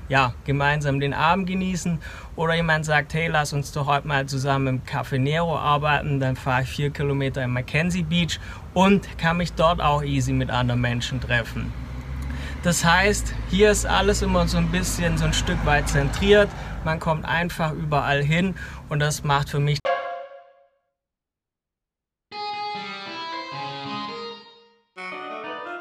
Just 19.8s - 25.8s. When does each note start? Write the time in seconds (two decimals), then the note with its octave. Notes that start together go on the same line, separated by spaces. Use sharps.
19.85 C5 C#5 F5
22.32 G#4
22.54 G#4
22.75 G3
23.06 E4
23.33 C5
23.52 C#3
23.86 G#3
24.09 A#4
24.97 F#3
25.12 D4 D#5 F#5
25.30 A3
25.44 D#4 B4 D5
25.65 F4 E5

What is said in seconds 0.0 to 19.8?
ja, gemeinsam den Abend genießen oder jemand sagt, hey, lass uns doch heute mal zusammen im Café Nero arbeiten, dann fahre ich vier Kilometer in Mackenzie Beach und kann mich dort auch easy mit anderen Menschen treffen. Das heißt, hier ist alles immer so ein bisschen so ein Stück weit zentriert. Man kommt einfach überall hin und das macht für mich